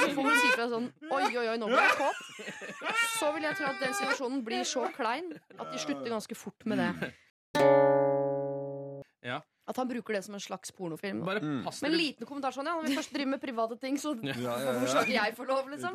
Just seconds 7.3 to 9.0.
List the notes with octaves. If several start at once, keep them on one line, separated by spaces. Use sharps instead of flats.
C#3 D4